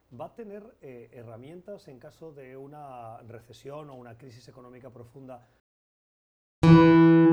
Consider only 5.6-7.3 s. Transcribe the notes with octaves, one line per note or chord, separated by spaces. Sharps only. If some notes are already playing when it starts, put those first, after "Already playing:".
E3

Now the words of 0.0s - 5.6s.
¿va a tener eh, herramientas en caso de una recesión o una crisis económica profunda